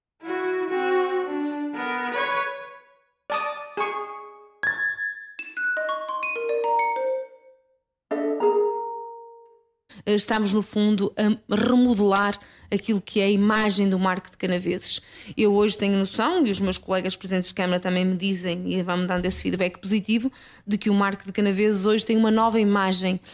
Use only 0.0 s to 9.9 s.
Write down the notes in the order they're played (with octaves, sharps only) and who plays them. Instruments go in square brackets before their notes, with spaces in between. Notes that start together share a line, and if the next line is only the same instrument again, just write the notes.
[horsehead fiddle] E4 F#4
C4 F#4
D4
B3 A#4
B4 C#5
[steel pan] D5 A5 D#6
G#4 C#6
[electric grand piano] G#6 A6
[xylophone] E7
F#6
D#5
C#6
C6
D#7
A#4
D5
A#5
C#7
C5
[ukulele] D4 A4 D#5 E5
G#4 A#4 A#5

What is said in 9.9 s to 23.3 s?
Uh, estamos, no fundo, a remodelar modelar aquilo que é a imagem do Marco de Canaveses. Eu hoje tenho noção, e os meus colegas presentes de Câmara também me dizem, e vão-me dando esse feedback positivo, de que o Marco de Canaveses hoje tem uma nova imagem.